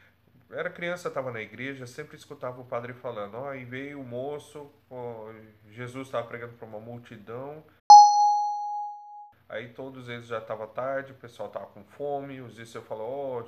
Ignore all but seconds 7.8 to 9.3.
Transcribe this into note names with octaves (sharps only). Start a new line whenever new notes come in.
G#5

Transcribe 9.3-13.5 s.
Aí todos eles já estava tarde, o pessoal estava com fome, os discípulos falou: "Oh,